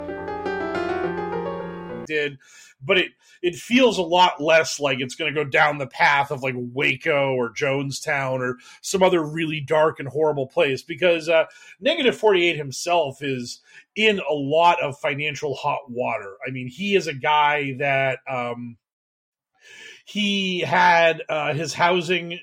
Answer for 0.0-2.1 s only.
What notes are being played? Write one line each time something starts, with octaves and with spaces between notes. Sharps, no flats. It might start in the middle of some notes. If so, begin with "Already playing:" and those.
Already playing: F2 D4
G4
F2
G#4
F#3 G4
E4
F2 F4
F#4
F3 G4
G#4
F3 A#4
C#5
F3
A#2 B4